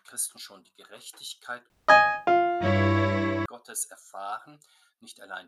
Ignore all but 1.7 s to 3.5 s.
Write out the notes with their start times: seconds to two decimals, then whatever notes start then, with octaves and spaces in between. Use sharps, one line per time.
1.88 D#5 G#5
2.27 F4
2.61 G2 E4 C#5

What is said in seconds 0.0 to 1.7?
Christen schon die Gerechtigkeit